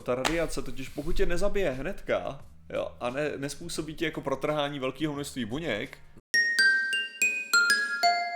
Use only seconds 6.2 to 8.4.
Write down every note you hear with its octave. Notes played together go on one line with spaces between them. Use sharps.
A#6
G6
F7
D#7
F6
G#6
F5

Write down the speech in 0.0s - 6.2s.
Ta radiace totiž pokud tě nezabije hnedka, jo, a ne, nespůsobí ti jako protrhání velkého množství buněk, mm-hmm.